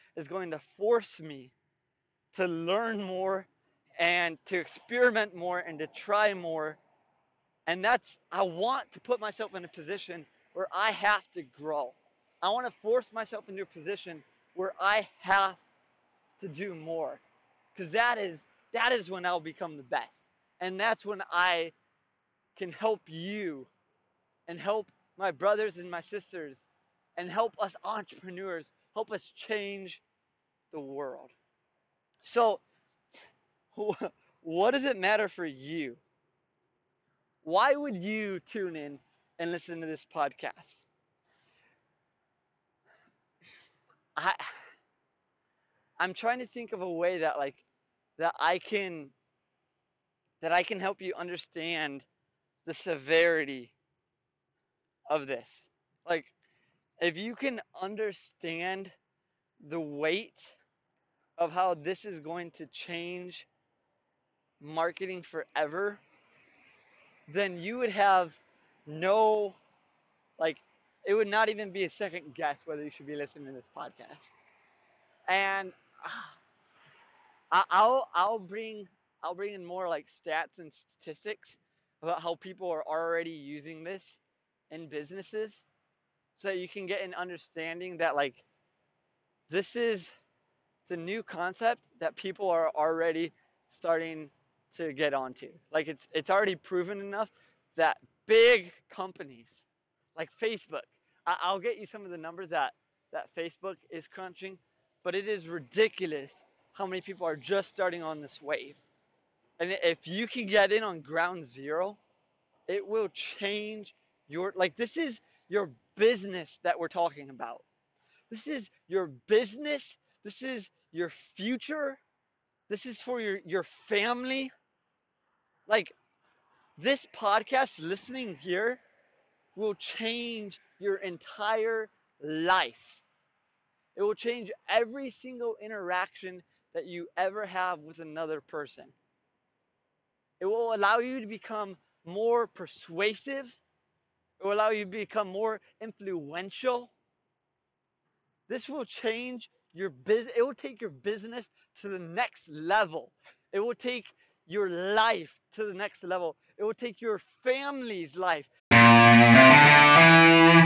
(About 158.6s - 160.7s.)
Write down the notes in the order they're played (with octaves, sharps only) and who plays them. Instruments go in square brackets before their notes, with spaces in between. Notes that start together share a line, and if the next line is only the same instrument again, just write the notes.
[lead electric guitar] A#2
C3
D3
D3
E3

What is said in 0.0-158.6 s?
is going to force me to learn more and to experiment more and to try more. And that's, I want to put myself in a position where I have to grow. I want to force myself into a position where I have to do more. Because that is, that is when I'll become the best. And that's when I can help you and help my brothers and my sisters and help us entrepreneurs, help us change the world. So, what does it matter for you? Why would you tune in and listen to this podcast? I I'm trying to think of a way that like that I can that I can help you understand the severity of this. Like, if you can understand the weight of how this is going to change marketing forever, then you would have no, like, it would not even be a second guess whether you should be listening to this podcast. And uh, I'll I'll bring I'll bring in more like stats and statistics about how people are already using this in businesses so you can get an understanding that like this is it's a new concept that people are already starting to get onto. Like it's it's already proven enough that big companies like Facebook, I, will get you some of the numbers that that Facebook is crunching, but it is ridiculous how many people are just starting on this wave. And if you can get in on ground zero, it will change your like this is your business that we're talking about. This is your business. This is your future. This is for your your family. Like this podcast listening here will change your entire life. It will change every single interaction that you ever have with another person. It will allow you to become more persuasive it will allow you to become more influential. This will change your business. It will take your business to the next level. It will take your life to the next level. It will take your family's life